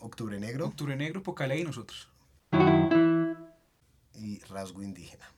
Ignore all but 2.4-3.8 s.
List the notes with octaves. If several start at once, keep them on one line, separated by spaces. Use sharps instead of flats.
F#2 D#3 F#3 E4
F#4
E4
E3 E4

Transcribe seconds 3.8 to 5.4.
y Rasgo Indígena.